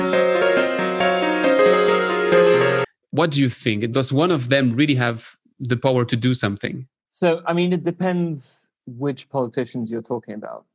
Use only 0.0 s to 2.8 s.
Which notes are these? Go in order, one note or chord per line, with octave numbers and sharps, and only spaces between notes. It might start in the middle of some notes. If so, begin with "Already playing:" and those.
Already playing: F#3 C#4
F#3 C5 D#5
F4
A#4 C#5
C4 C5 D#5
F#3
F#3 C#5 F5
D#4
C#4 C5 D#5
G#4 C5
F#3
G#4 C5
F#3 A#4 C#5
F4
F3 G#4 C5
G#4 C5
C3
A#4 C#5